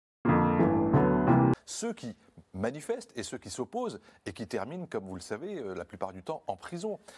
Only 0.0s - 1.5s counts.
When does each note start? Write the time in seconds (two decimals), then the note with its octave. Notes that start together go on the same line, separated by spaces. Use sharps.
0.25 F2 D3 F3 A#3
0.59 A1 G2 E3 A3
0.93 D2 D3 F#3 B3
1.27 C3 E3 G3 A#3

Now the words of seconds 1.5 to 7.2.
ceux qui manifestent et ceux qui s'opposent et qui terminent, comme vous le savez, euh, la plupart du temps en prison.